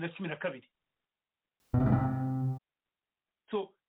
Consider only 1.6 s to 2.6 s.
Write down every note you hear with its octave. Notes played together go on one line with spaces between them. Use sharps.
B2
C3
G#2
C3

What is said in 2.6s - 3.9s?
So